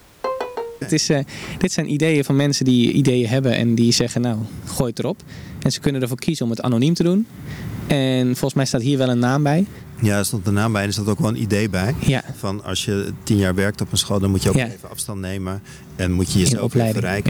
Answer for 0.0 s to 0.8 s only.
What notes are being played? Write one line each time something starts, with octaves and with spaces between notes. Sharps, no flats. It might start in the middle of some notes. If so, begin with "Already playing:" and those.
C5
B4
A#4